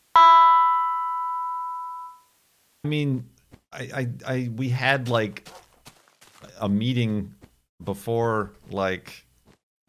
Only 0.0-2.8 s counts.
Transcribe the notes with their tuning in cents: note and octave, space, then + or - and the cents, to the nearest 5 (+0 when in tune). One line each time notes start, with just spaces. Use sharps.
B5 +10 E6 +0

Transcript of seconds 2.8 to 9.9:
mean, I, I, I, we had like a meeting before like